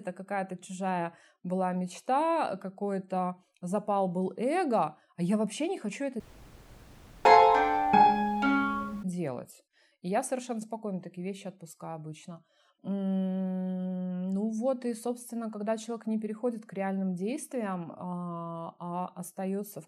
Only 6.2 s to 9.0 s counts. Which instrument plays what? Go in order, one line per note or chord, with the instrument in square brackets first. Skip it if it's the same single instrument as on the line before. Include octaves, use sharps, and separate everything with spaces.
[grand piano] A4 [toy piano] C5 F5 [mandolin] G#5 A#5 C6
[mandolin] D4 G5
[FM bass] G#3 [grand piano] G#5
[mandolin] C#4